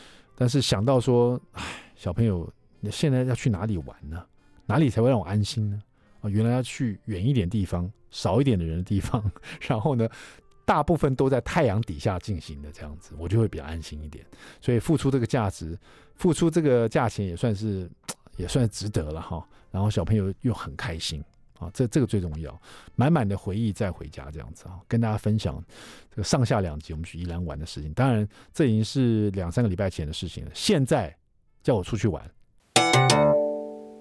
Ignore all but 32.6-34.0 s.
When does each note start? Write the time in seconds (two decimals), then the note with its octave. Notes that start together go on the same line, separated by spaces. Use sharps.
32.76 E3 F#5
32.93 C3
33.10 D2